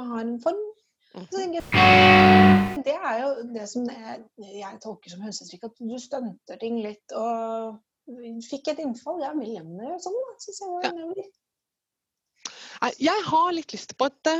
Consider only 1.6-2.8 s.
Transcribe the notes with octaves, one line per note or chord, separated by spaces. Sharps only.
G2 F#4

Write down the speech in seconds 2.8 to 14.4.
jeg, Det er jo det som jeg, jeg tolker som hønsetrykk, at du stunter ting litt. Og fikk et innfall. Ja, vi gjøre sånn, da. Så ser vi Ja. Nei, Jeg har litt lyst på et eh,